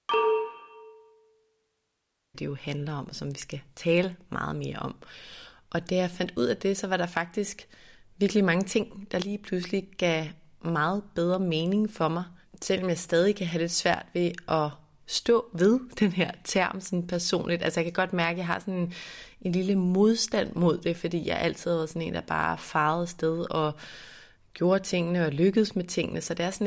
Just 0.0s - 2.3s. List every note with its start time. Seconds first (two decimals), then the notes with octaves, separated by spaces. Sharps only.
0.09 A4 A#5 D6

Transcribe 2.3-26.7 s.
det jo handler om, og som vi skal tale meget mere om. Og da jeg fandt ud af det, så var der faktisk virkelig mange ting, der lige pludselig gav meget bedre mening for mig, selvom jeg stadig kan have lidt svært ved at stå ved den her term sådan personligt. Altså jeg kan godt mærke, at jeg har sådan en, en lille modstand mod det, fordi jeg altid har været sådan en, der bare farede sted og gjorde tingene og lykkedes med tingene. Så det er sådan